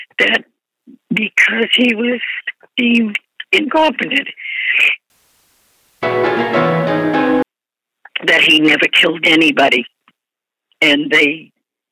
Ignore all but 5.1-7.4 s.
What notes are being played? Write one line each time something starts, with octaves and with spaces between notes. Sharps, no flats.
A#2 F#4 G#4 B4 E5
F4 G#4 A4 D#5 A5
A#3 A#4 F5
E3 B3 F4 B4 C#5 E5
D#4 G#4 D#5
C4 D#4 B4 D#5 G#5